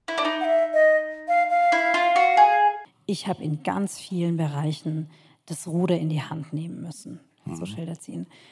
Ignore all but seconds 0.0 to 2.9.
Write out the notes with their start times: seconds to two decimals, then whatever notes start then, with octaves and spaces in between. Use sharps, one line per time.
0.08 E4
0.18 D4
0.25 D#4
0.41 F#5
0.44 E5
0.74 D#5
1.28 F5
1.50 F5
1.72 E4
1.94 F4
2.16 F#4
2.37 G#4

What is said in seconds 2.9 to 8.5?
Ich habe in ganz vielen Bereichen das Ruder in die Hand nehmen müssen. So schildert sie ihn.